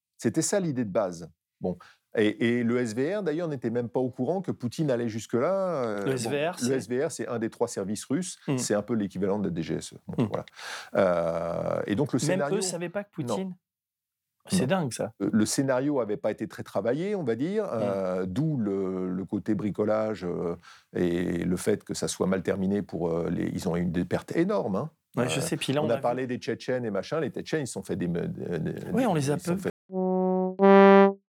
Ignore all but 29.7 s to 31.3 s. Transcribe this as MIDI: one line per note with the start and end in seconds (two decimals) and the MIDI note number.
29.92 30.49 54
30.61 31.06 55